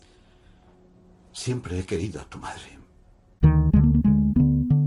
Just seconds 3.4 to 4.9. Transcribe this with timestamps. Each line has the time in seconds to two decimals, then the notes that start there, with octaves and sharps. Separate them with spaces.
3.43 D2 D3 D#3
3.73 D2 D3 G#3
3.83 A#3
3.94 A#3
4.04 D2 D3 G#3
4.36 D2 D3 B3
4.70 D3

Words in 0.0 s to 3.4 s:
Siempre he querido a tu madre.